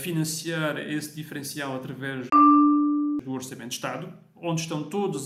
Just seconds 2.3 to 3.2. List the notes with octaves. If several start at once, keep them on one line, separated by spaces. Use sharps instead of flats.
D4